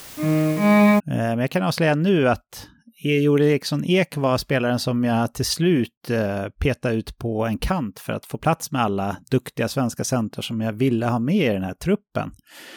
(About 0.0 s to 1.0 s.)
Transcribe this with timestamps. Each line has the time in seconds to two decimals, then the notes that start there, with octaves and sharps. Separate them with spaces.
0.19 D#3
0.60 G#3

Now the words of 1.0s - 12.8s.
Eh, men jag kan avslöja nu att Joel Eriksson Ek var spelaren som jag till slut eh, petade ut på en kant för att få plats med alla duktiga svenska centrar som jag ville ha med i den här truppen.